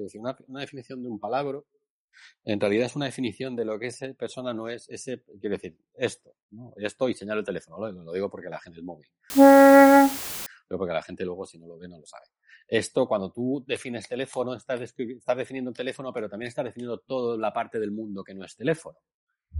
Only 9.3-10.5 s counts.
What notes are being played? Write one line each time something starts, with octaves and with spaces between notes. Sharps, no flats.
C#4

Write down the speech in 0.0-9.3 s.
una, una definición de un palabra En realidad es una definición de lo que esa persona no es, ese, quiere decir, esto, ¿no? Esto y señalo el teléfono, lo, digo porque la gente es móvil,